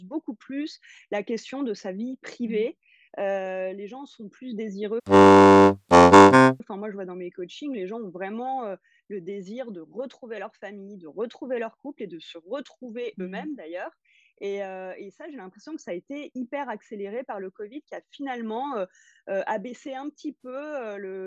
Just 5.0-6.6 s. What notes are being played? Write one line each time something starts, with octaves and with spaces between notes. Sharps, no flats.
G2
F2
G2
C3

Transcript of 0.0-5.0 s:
beaucoup plus la question de sa vie privée. Mmh. Euh, les gens sont plus désireux.